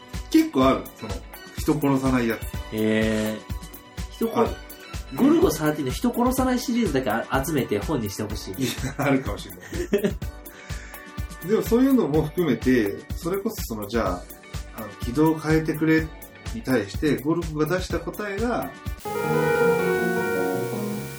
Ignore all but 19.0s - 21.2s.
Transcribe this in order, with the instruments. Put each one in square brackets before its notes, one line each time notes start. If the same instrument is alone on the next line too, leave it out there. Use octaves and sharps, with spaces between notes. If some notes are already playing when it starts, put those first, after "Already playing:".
[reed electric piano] G#2 [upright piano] G#4
[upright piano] A#4
[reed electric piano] D#3 A#3 [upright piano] G#4
[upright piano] B4
[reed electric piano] F#2 [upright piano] A#4
[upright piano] A#4
[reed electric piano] F3 B3
[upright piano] A#4
[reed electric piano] F2 [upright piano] F#4
[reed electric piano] F3 A#3 F4
[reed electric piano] G#2 [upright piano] A#4
[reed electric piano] F#3 C#4 F4
B2
G#3 B3
C#2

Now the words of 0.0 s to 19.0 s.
結構ある。その、人殺さないやつ。えー、人あ殺、ゴルゴ13の人殺さないシリーズだけあ集めて本にしてほしい。いやあるかもしれない。でもそういうのも含めて、それこそその、じゃあ、あの軌道を変えてくれに対して、ゴルフが出した答えが